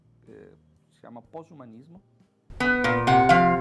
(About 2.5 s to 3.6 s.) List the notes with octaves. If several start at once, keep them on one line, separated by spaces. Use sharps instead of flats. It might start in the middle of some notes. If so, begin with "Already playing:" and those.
B3
A#2
C3 F#5
F3 F5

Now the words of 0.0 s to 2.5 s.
é, se chama Pós-Humanismo.